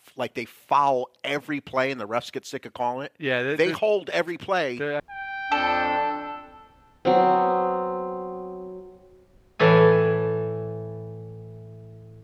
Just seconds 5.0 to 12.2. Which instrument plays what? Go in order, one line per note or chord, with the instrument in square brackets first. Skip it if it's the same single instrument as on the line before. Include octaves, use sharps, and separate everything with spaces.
[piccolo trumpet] G5
[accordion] F2 D4 [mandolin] A4
[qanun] F#3 B3 C4
[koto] A2 E3 A4 G#5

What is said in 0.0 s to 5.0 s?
like they foul every play, and the refs get sick of calling it. Yeah, they, they- hold every play.